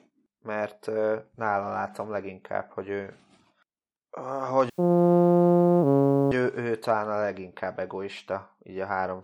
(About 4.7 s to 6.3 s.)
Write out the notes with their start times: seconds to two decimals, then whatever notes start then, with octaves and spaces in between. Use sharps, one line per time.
4.80 F3
5.83 C#3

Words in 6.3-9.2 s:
ő, ő talán a leginkább egoista, így a három